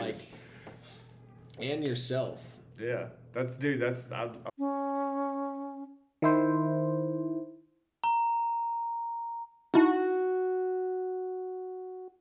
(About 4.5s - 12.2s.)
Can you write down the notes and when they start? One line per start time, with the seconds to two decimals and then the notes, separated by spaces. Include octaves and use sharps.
4.58 C#4
6.22 D#3 E4 C5
8.04 A#5
9.74 D#4 E4 F#4 A5